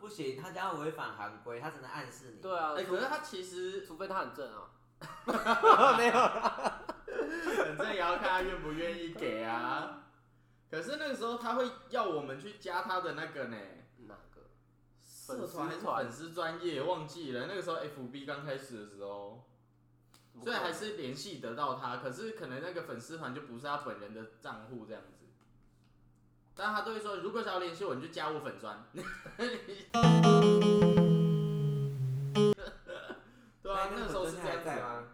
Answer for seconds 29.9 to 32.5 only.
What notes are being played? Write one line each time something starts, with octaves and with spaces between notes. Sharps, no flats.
A#3
E3 A3 B3
G#3 A#3
F3 G#3
G#3
F3
F3
E3
D#3
D3
C#3
C3
C#3
D3 G#3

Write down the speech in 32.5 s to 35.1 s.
对啊，那时候是粉这样子啊。